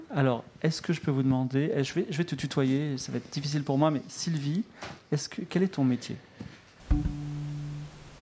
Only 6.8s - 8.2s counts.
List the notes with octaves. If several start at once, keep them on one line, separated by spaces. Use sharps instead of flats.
D3
D3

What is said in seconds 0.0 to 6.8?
Alors, est-ce que je peux vous demander, eh, je vais, je vais te tutoyer, ça va être difficile pour moi, mais Sylvie, est-ce que, quel est ton métier?